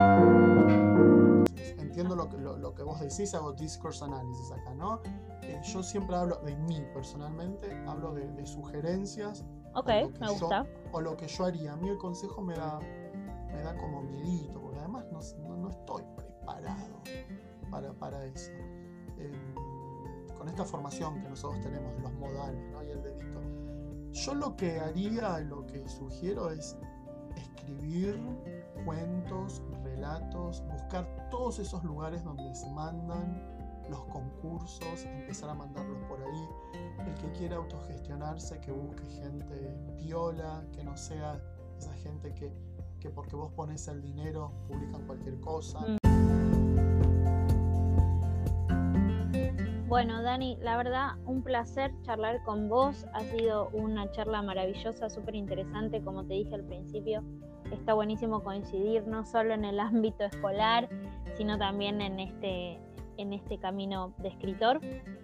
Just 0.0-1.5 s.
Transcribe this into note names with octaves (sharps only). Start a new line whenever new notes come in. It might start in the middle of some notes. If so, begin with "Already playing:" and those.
Already playing: G2 F5
F3 A#3
G#2
F3 A#3 D4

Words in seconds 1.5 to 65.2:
entiendo lo que, lo, que vos decís, hago discourse análisis acá, ¿no? Eh, yo siempre hablo de mí personalmente, hablo de, de sugerencias Ok, me gusta. o lo que yo haría. A mí el consejo me da, me da como miedito, porque además no, no, estoy preparado para, para eso. Em, con esta formación que nosotros tenemos de los modales ¿no? y el dedito. Yo lo que haría, lo que sugiero es escribir cuentos, relatos, buscar todos esos lugares donde se mandan los concursos, empezar a mandarlos por ahí. El que quiera autogestionarse, que busque gente viola, que no sea esa gente que, que porque vos pones el dinero publican cualquier cosa. Mm. Bueno, Dani, la verdad, un placer charlar con vos. Ha sido una charla maravillosa, súper interesante, como te dije al principio. Está buenísimo coincidir no solo en el ámbito escolar, sino también en este, en este camino de escritor.